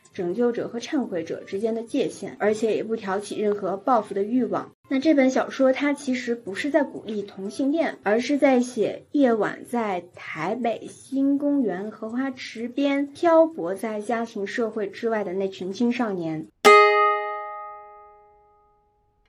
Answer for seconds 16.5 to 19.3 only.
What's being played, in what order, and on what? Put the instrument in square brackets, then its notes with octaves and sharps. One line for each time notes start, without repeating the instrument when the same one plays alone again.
[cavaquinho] G#4 D#5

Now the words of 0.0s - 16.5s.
拯救者和忏悔者之间的界限，而且也不挑起任何报复的欲望。那这本小说它其实不是在鼓励同性恋，而是在写夜晚在台北新公园荷花池边漂泊在家庭社会之外的那群青少年。